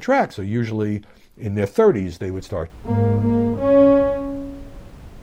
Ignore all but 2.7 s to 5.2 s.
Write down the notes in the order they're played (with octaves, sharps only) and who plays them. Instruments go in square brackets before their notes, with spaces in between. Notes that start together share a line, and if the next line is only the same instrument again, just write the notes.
[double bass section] G#2 A#3
A#3
C#4